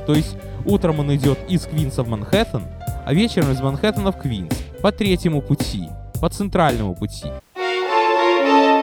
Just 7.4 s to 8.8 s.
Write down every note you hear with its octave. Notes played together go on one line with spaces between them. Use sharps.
F#4 A#4 F5
F4 A4 C#5 A5
F4 A#4 C#5
C#4 A4 D#5 A5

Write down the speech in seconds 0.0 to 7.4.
То есть утром он идет из Квинса в Манхэттен, а вечером из Манхэттена в Квинс. По третьему пути, по центральному пути.